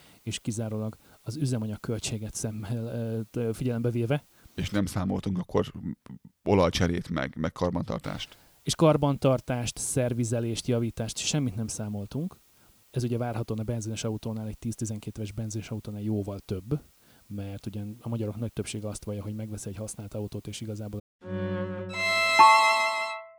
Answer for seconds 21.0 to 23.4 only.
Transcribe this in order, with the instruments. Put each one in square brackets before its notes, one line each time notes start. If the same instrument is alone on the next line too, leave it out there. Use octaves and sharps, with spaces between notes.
[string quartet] G2 F#3
E5 C6 E6
[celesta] A5 C#6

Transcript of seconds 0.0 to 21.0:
és kizárólag az üzemanyag költséget szemmel figyelembe véve. És nem számoltunk akkor olajcserét meg, meg karbantartást. És karbantartást, szervizelést, javítást, semmit nem számoltunk. Ez ugye várhatóan a benzines autónál, egy 10-12 éves benzines autónál jóval több, mert ugyan a magyarok nagy többsége azt vallja, hogy megvesz egy használt autót, és igazából